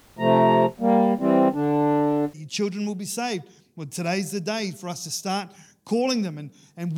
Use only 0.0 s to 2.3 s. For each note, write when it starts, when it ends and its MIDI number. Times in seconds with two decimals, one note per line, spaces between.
0.19 0.66 48
0.19 0.66 53
0.19 0.66 57
0.19 0.66 82
0.80 1.13 55
0.80 1.13 58
1.19 1.48 52
1.19 1.48 55
1.19 1.48 60
1.53 2.25 50
1.53 2.25 62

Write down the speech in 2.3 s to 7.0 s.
your children will be saved. Well, today's the day for us to start calling them and, and